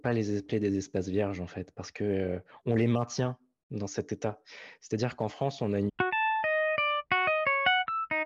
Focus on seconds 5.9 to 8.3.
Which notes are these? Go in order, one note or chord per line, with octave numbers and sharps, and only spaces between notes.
F#4
A5
D#5
D5
F#4
D#5
C#5
F#5
E6
D#4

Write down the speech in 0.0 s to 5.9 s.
pas les appeler des espaces vierges en fait, parce que on les maintient dans cet état. C'est-à-dire qu'en France, on a une